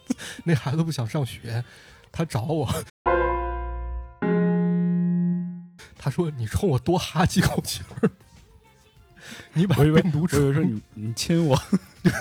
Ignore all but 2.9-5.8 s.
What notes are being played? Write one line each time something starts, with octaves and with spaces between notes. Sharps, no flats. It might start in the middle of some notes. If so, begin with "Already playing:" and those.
A#1 F4 B4 C5
F3 G#3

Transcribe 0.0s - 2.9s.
那孩子不想上学，他找我，